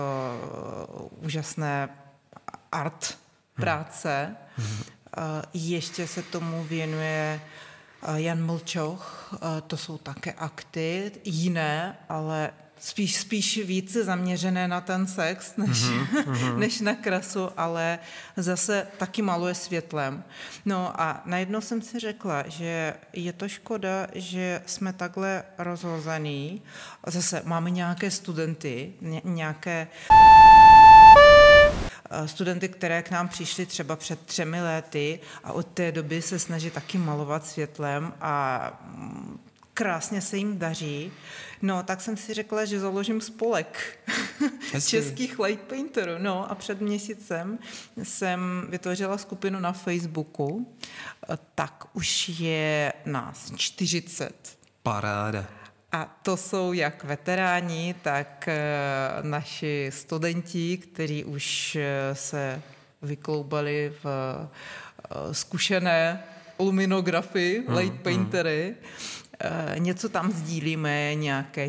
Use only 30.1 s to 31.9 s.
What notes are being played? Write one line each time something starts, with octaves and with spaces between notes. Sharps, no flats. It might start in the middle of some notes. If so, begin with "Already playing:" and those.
A5
D5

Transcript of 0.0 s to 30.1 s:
eh, úžasné art práce. Uh-huh. Ještě se tomu věnuje Jan Mlčoch, to jsou také akty, jiné, ale spíš, spíš více zaměřené na ten sex, než, mm-hmm. než na krasu, ale zase taky maluje světlem. No a najednou jsem si řekla, že je to škoda, že jsme takhle rozhozený. Zase máme nějaké studenty, nějaké